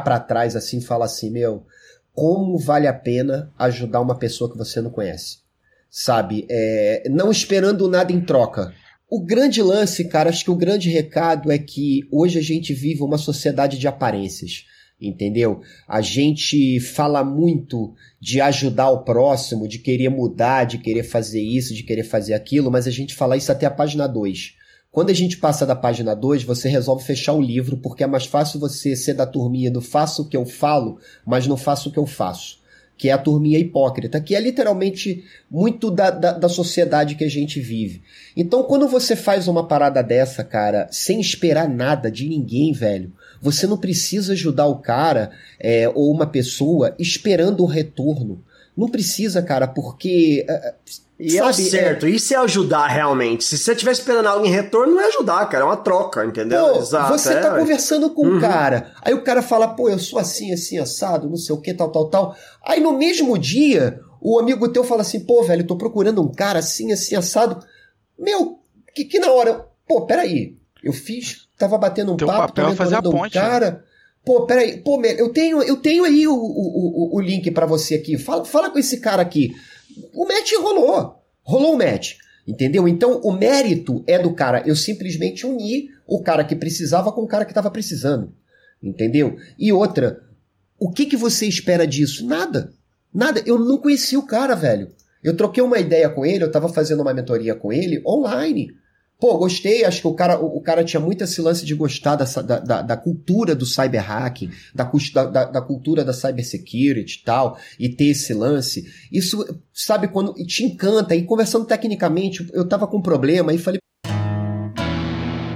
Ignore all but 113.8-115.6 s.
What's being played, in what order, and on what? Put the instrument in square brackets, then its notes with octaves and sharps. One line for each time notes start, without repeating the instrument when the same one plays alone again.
[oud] G#2 E3
[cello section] E2 [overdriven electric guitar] A#2 E3 [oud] C#4 E4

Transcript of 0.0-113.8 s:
pra trás assim e falar assim, meu, como vale a pena ajudar uma pessoa que você não conhece. Sabe? É, não esperando nada em troca. O grande lance, cara, acho que o grande recado é que hoje a gente vive uma sociedade de aparências. Entendeu? A gente fala muito de ajudar o próximo, de querer mudar, de querer fazer isso, de querer fazer aquilo, mas a gente fala isso até a página 2. Quando a gente passa da página 2, você resolve fechar o livro, porque é mais fácil você ser da turminha do faço o que eu falo, mas não faço o que eu faço. Que é a turminha hipócrita, que é literalmente muito da, da, da sociedade que a gente vive. Então, quando você faz uma parada dessa, cara, sem esperar nada de ninguém, velho, você não precisa ajudar o cara é, ou uma pessoa esperando o retorno. Não precisa, cara, porque. é, E é o certo, isso é ajudar realmente. Se você estiver esperando algo em retorno, não é ajudar, cara, é uma troca, entendeu? Pô, Exato. você é, tá conversando com Uhum. o cara, aí o cara fala, pô, eu sou assim, assim, assado, não sei o que, tal, tal, tal. Aí no mesmo dia, o amigo teu fala assim, pô, velho, tô procurando um cara assim, assim, assado. Meu, que, que na hora, pô, peraí, eu fiz, tava batendo um Teu papo, papel tô é fazer a mentorando um ponte, né? cara. Pô, peraí, pô, eu tenho, eu tenho aí o, o, o, o link pra você aqui. Fala, fala com esse cara aqui. O match rolou. Rolou o match. Entendeu? Então o mérito é do cara. Eu simplesmente uni o cara que precisava com o cara que tava precisando. Entendeu? E outra, o que, que você espera disso? Nada. Nada. Eu não conheci o cara, velho. Eu troquei uma ideia com ele, eu tava fazendo uma mentoria com ele online. Pô, gostei, acho que o cara, o, o cara tinha muito esse lance de gostar dessa, da, da, da cultura do cyberhacking, da, da, da, cultura da cybersecurity e tal, e ter esse lance. Isso, sabe, quando te encanta, e conversando tecnicamente, eu tava com um problema, e falei,